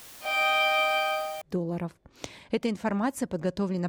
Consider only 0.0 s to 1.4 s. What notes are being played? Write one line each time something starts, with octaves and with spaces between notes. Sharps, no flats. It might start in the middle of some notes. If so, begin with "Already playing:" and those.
D#5 G5